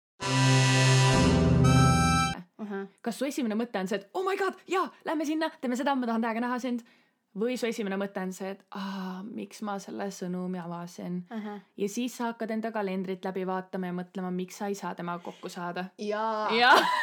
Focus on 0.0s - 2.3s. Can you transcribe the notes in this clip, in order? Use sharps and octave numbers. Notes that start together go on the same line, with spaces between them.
C3 F3 G3 B4
B1 E2
G5 E6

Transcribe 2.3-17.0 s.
uh? -huh. kas su esimene mõte on see, et oh my god, jaa, lähme sinna, teeme seda, ma tahan täiega näha sind. või su esimene mõte on see, et aa, miks ma selle sõnumi avasin uh. -huh. ja siis sa hakkad enda kalendrit läbi vaatama ja mõtlema, miks sa ei saa temaga kokku saada. jaa ja.